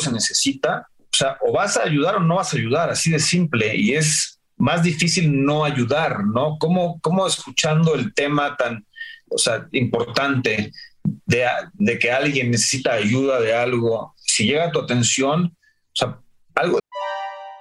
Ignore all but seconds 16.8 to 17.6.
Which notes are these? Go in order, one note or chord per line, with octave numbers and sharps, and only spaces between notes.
D5 G5 A#5 B5